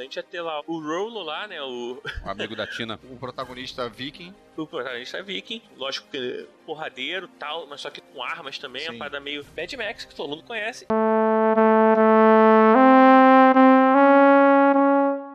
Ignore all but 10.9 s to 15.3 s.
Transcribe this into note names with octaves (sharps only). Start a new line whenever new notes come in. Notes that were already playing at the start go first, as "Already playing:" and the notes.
Already playing: A3
A3
A3
C4
C4
C#4
C#4